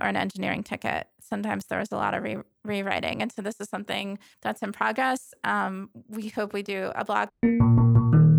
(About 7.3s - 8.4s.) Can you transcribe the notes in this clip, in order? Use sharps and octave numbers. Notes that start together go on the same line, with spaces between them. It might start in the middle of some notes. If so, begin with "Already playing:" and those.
A#3
A#2
A#2
A#2
D#3